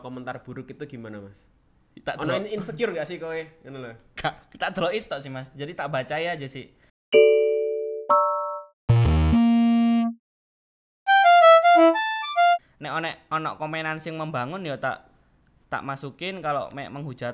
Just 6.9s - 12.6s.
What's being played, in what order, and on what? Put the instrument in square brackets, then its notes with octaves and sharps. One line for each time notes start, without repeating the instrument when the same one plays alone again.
[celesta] F#4 A4 D5 D7 F7 F#7
D5 A#5 C#6 E6
[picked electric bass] A#2
D#2
A#3
[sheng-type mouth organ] G5
F5
E5
F5
E4
A5
D6
F5